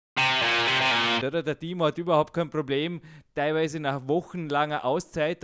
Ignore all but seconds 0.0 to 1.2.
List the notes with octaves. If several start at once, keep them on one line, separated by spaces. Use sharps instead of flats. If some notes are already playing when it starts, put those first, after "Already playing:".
C3
A#2
C3
C3
A#2